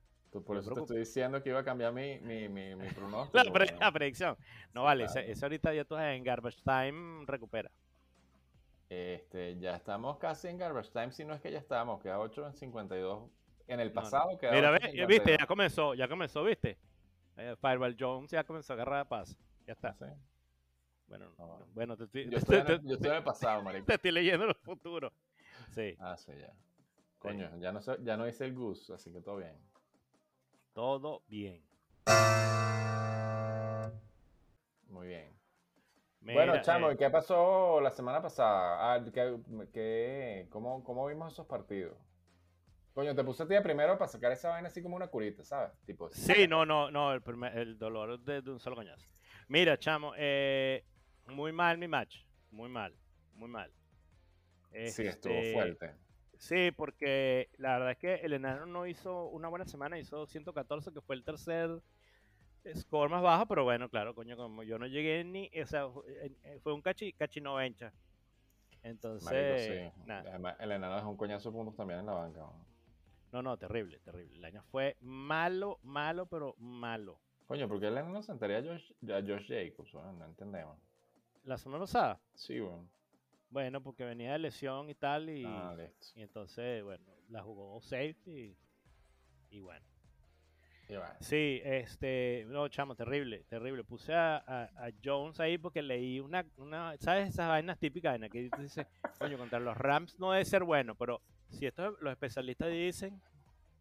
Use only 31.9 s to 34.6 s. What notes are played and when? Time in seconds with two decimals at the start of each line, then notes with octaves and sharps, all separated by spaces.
32.07 A2 A3 A#3 E4 F4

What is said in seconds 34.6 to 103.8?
Muy bien. bueno, Chamo, eh, ¿qué pasó la semana pasada? Ah, ¿qué, cómo, ¿Cómo vimos esos partidos? Coño, te puse a ti primero para sacar esa vaina así como una curita, ¿sabes? Tipo, sí, no, no, no, el, el dolor de, de, un solo coñazo. Mira, chamo, eh, muy mal mi match, muy mal, muy mal. sí, estuvo este, fuerte. Sí, porque la verdad es que el enano no hizo una buena semana, hizo 114, que fue el tercer score más bajo, pero bueno, claro, coño, como yo no llegué ni, o sea, fue un cachi, cachi novencha. Entonces, nada. el enano es un coñazo de puntos también en la banca. ¿no? no, terrible, terrible. El año fue malo, malo, pero malo. Coño, porque el enano se enteré a Josh, a Josh Jacobs, no entendemos. ¿La semana pasada? Sí, bueno. Bueno, porque venía de lesión y tal, y, ah, y entonces, bueno, la jugó safe y, y bueno. Sí, este, no, chamo, terrible, terrible. Puse a, a, Jones ahí porque leí una, una, ¿sabes? Esas vainas típicas en que dice, coño, contra los Rams no debe ser bueno, pero si esto los especialistas dicen...